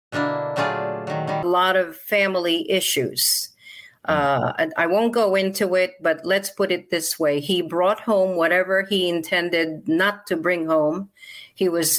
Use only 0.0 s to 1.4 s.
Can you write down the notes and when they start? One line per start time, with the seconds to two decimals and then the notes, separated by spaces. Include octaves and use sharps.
0.12 B2 D3 A#3 D4 E4
0.56 A#2 F#3 A3 F4 G#4 D5
1.07 D#3 F#3
1.27 D#3 G3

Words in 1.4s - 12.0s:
lot of family issues. Uh, I won't go into it, but let's put it this way. He brought home whatever he intended not to bring home. He was